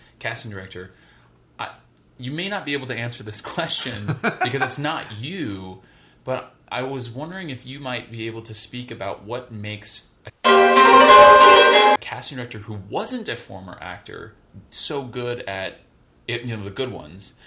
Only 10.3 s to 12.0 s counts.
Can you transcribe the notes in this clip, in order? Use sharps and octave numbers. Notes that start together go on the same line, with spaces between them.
A#3 D#4 G4 C5
C4 G4 C5
A#4
C5
D5
D4 G#4 C5
D4 G4 A#4
C5
A#4
C4 D#4 G#4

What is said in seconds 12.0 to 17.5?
casting director who wasn't a former actor so good at it, you know the good ones.